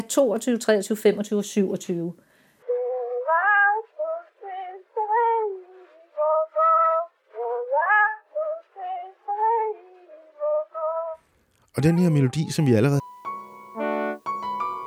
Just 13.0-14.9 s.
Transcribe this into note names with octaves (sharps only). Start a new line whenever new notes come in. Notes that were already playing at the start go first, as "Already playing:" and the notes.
Already playing: B5
C#6
A3 D4 F#4
C#6
B5
D6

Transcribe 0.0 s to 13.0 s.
22, 23, 25 og 27. Og den her melodi, som vi allerede